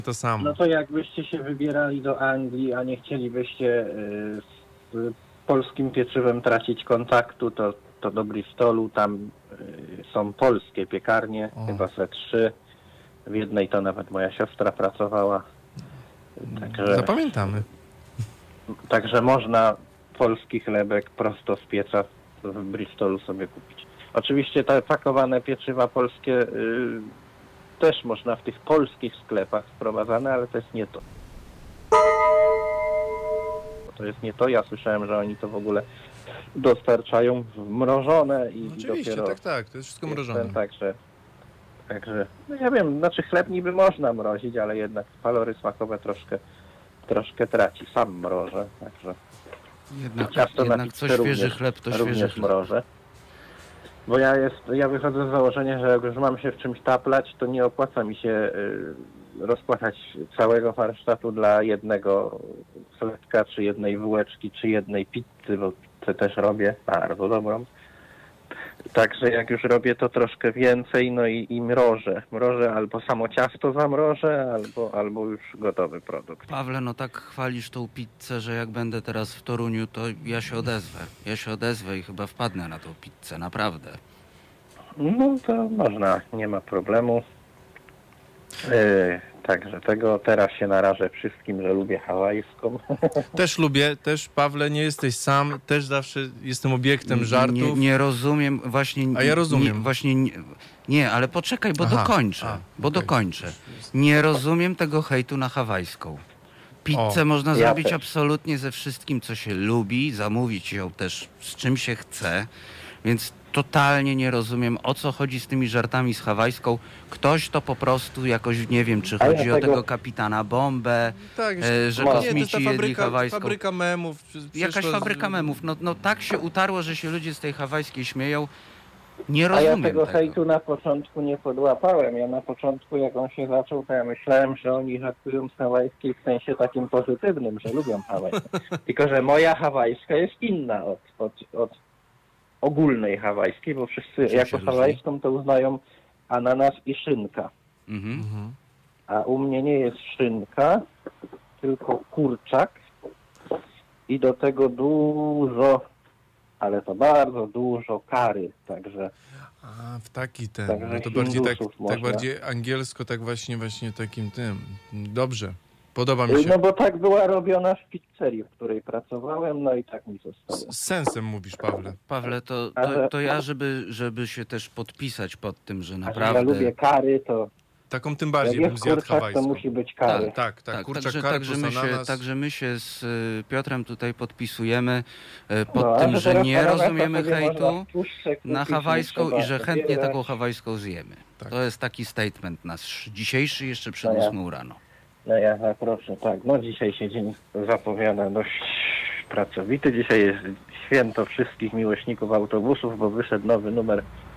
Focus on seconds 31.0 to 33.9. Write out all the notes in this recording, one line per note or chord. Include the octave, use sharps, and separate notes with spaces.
A4 D#5 B5 C7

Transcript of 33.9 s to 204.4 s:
To jest nie to. Ja słyszałem, że oni to w ogóle dostarczają mrożone i, i Oczywiście, dopiero tak, tak, to jest wszystko mrożone. ten, także, także, no ja wiem, znaczy chleb niby można mrozić, ale jednak walory smakowe troszkę, troszkę traci. Sam mrożę, także jednak, ciasto na jednak co pizzę świeży również- chleb, to świeży również chleb. mrożę. Bo ja jest, ja wychodzę z założenia, że jak już mam się w czymś taplać, to nie opłaca mi się y, rozpłacać całego warsztatu dla jednego chlebka, czy jednej bułeczki, czy jednej pizzy, bo kiełbasę też robię, bardzo dobrą. Także jak już robię to troszkę więcej, no i, i mrożę. Mrożę albo samo ciasto zamrożę, albo, albo już gotowy produkt. Pawle, no tak chwalisz tą pizzę, że jak będę teraz w Toruniu, to ja się odezwę. Ja się odezwę i chyba wpadnę na tą pizzę, naprawdę. No to można, nie ma problemu. Yy, także tego teraz się narażę wszystkim, że lubię hawajską. Też lubię, też Pawle, nie jesteś sam, też zawsze jestem obiektem Nie, żartów. nie rozumiem, właśnie... A ja rozumiem. Nie, właśnie nie, nie, ale poczekaj, bo Aha, dokończę, a, bo okej. dokończę. Nie rozumiem tego hejtu na hawajską. Pizzę O, można ja zrobić też. absolutnie ze wszystkim, co się lubi, zamówić ją też z czym się chce, więc totalnie nie rozumiem, o co chodzi z tymi żartami z hawajską. Ktoś to po prostu jakoś, nie wiem, czy A ja chodzi o tego- kapitana Bombę, Tak, e, że to nie, kosmici jedli fabryka, hawajską. fabryka memów. Jakaś fabryka memów. No, no tak się utarło, że się ludzie z tej hawajskiej śmieją. Nie A rozumiem ja tego tego. hejtu na początku nie podłapałem. Ja na początku, jak on się zaczął, to ja myślałem, że oni żartują z hawajskiej w sensie takim pozytywnym, że lubią hawajską. Tylko, że moja hawajska jest inna od, od, od ogólnej hawajskiej, bo wszyscy Czym jako różni? hawajską to uznają ananas i szynka. Mhm. Mhm. A u mnie nie jest szynka, tylko kurczak i do tego dużo, ale to bardzo dużo kary, także A, w taki ten, Także no to bardziej tak, tak bardziej angielsko, tak właśnie, właśnie takim tym. Dobrze, podoba mi się. No bo tak była robiona w pizzerii, w której pracowałem, no i tak mi zostało. Z sensem mówisz, Pawle. Pawle, to, to, to ja, żeby, żeby się też podpisać pod tym, że naprawdę... ja lubię kary, to Taką tym jak bardziej bym zjadł kurczak, to hawajską. musi być kary. Tak, tak, tak. Kurczak, także, także, my się, ananas. także my się z y, Piotrem tutaj podpisujemy y, pod No, tym, że teraz nie rozumiemy sobie można hejtu w tłuszcze kupić, na hawajską trzeba i że chętnie taką hawajską zjemy. Tak. To jest taki statement nasz dzisiejszy jeszcze przed No ja. 8 rano. No ja proszę, tak. No dzisiaj się dzień zapowiada dość pracowity. Dzisiaj jest święto wszystkich miłośników autobusów, bo wyszedł nowy numer